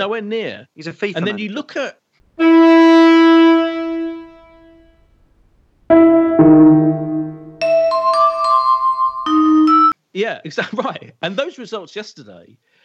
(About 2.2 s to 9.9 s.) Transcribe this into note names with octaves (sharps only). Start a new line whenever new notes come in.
E4
E4
D#3
E5
C6
D6
C6
D#4
E6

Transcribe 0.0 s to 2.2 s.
Nowhere near. He's a FIFA. And then you look at,